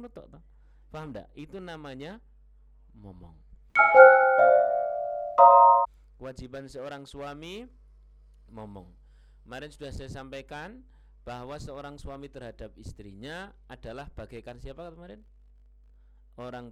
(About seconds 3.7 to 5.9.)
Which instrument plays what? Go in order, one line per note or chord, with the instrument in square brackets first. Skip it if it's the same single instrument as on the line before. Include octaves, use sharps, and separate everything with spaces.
[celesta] E5 G#5 E6 F6 C#7
C5 G5 F6 F#6
D5 E5 F5
C#5 E5 F5 A#5 C6 D#6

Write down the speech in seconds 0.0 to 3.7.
tok Paham enggak? Itu namanya ngomong.